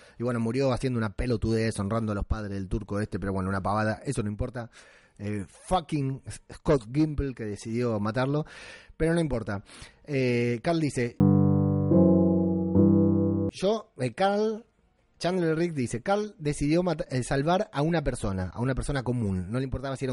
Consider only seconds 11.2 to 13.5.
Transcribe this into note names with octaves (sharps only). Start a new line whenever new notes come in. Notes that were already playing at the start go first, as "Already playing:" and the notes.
Already playing: G2 D3
F#2 E3 C5
G2 E3